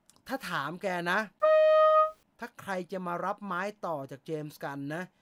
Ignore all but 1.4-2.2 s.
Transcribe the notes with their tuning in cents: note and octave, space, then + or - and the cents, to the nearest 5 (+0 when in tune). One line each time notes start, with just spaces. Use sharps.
D#5 +5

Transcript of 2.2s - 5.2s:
ถ้าใครจะมารับไม้ต่อจากเจมส์กันนะ